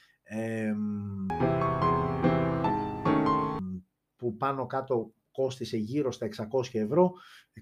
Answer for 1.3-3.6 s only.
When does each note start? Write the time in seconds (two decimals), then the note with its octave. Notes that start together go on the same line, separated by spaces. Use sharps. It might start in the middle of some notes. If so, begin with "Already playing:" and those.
Already playing: E2 G#5
1.40 C3 E3 C4 E4
1.61 C#6
1.82 E2 C6
2.22 C3 E3 C4 E4
2.64 G#2 A5
3.05 D#3 A3 C#4 C#6
3.26 C6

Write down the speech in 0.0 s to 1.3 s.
ε,